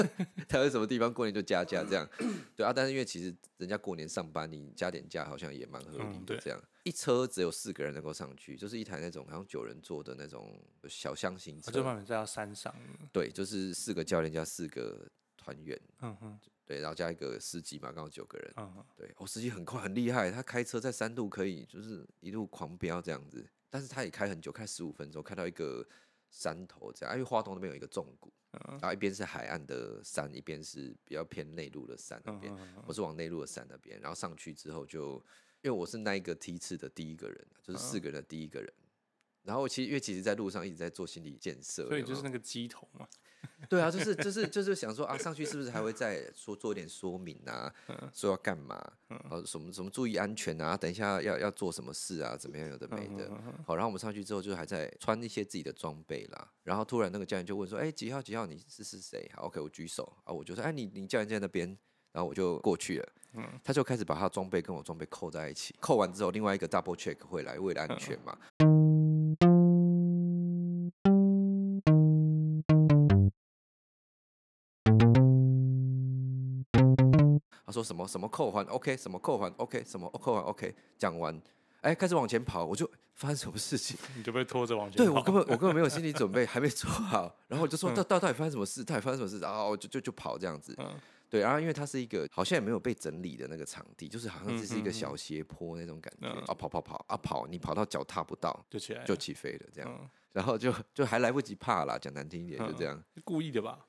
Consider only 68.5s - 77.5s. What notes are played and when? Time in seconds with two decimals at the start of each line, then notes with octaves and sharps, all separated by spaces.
68.60 D#3
69.41 F3
71.05 G3
71.87 D#3
72.69 D#3
72.90 D3
73.10 G2
74.86 A2
75.00 A#2
75.15 C3
76.74 A#2
76.78 C3
76.99 C3
77.13 D#3
77.19 D3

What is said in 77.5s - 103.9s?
他说什么什么扣环 OK，什么扣环 OK，什么扣环 OK。讲完，哎，开始往前跑，我就发生什么事情？你就被拖着往前跑。对，我根本我根本没有心理准备，还没做好，然后我就说到到到底发生什么事？到底发生什么事？然后我就就就跑这样子。嗯对，然后因为它是一个好像也没有被整理的那个场地，就是好像只是一个小斜坡那种感觉、嗯、啊，跑跑跑啊跑，你跑到脚踏不到就起来就起飞了这样，嗯、然后就就还来不及怕啦，讲难听一点就这样，嗯、故意的吧？